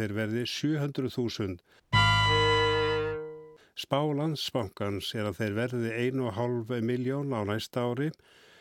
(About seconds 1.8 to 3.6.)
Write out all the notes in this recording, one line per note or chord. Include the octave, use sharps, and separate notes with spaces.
G#1 F5 B5 D6
D#3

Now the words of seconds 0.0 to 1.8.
þeir verði 700.000.